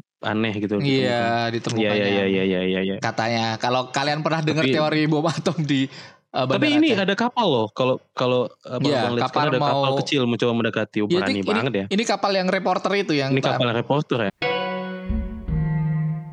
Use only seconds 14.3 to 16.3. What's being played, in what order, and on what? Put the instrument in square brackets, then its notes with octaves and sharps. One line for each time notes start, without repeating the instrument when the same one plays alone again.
[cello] F#3 [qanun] B4 C#5 F#5
[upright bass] A3
[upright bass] D#3 [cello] F3